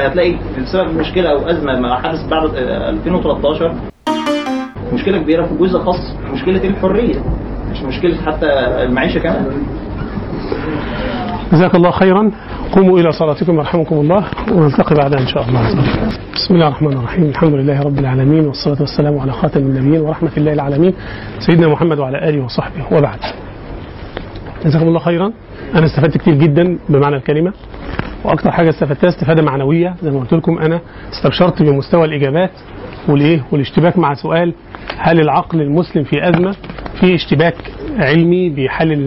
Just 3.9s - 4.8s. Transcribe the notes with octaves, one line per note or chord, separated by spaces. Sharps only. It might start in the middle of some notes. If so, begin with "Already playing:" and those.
A#2 D#4
D4
C4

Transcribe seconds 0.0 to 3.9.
هتلاقي بسبب مشكلة أو أزمة ما حدث بعد آه، 2013